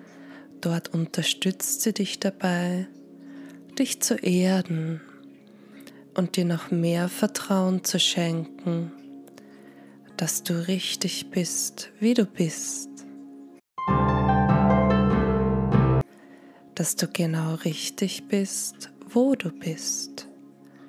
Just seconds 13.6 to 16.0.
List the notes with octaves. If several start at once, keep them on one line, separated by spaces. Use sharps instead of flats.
C6
D2 C3 G3 A5
A5
A5
G5
D2 C3 G3 E5
C5
A4
C2 C3 A3
C2 C3 A3